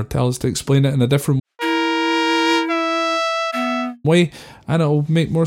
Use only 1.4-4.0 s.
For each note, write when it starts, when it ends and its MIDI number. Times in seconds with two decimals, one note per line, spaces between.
1.62 3.14 64
1.62 2.64 70
2.71 3.50 76
3.53 3.89 59
3.53 3.87 76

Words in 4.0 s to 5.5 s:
way, and it'll make more